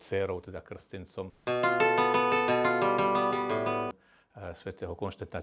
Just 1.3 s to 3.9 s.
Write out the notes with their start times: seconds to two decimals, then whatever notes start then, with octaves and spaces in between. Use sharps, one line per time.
1.47 B2
1.63 F4
1.80 A4
1.98 B3
2.14 B3
2.32 A4
2.48 B2
2.64 F4
2.82 G3
2.98 G3
3.15 B3
3.32 G3
3.49 A2
3.66 B3